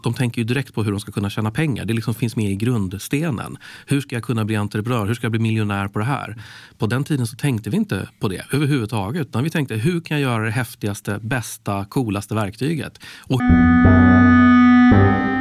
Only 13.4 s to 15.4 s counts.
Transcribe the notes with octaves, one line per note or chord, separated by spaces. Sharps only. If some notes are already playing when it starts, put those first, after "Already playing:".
Already playing: B3
F2
F#2
G2 C4